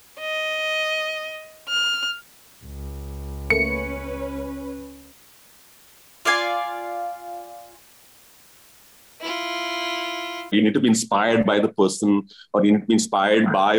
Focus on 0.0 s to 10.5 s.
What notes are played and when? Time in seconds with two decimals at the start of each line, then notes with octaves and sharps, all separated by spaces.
0.20 D#5
1.69 F6
2.65 C#2
3.50 A3 A#3 C#4 B4 C#7
6.25 F4 D5 F5 G#5
9.21 E4 F4